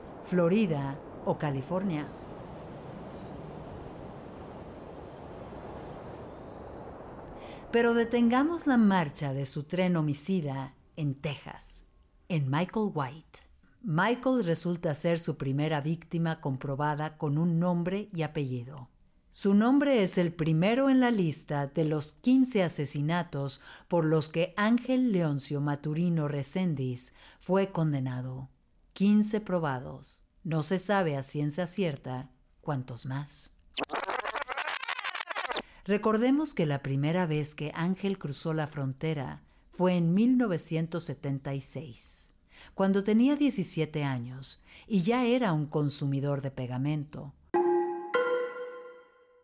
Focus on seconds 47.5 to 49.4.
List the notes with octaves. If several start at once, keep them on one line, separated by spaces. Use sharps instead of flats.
F4 G#5
B4 C6 F6 B6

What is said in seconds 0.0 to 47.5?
Florida o California. Pero detengamos la marcha de su tren homicida en Texas, en Michael White. Michael resulta ser su primera víctima comprobada con un nombre y apellido. Su nombre es el primero en la lista de los 15 asesinatos por los que Ángel Leoncio Maturino Recendis fue condenado. 15 probados. No se sabe a ciencia cierta cuántos más. Recordemos que la primera vez que Ángel cruzó la frontera fue en 1976 cuando tenía 17 años y ya era un consumidor de pegamento,